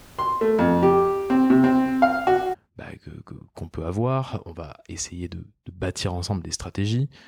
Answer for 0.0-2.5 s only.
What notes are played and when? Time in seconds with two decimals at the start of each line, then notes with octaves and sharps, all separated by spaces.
0.19 C6
0.41 A3
0.59 F2
0.83 G4
1.30 C4
1.50 C3
1.64 C4
2.02 F5
2.27 F#4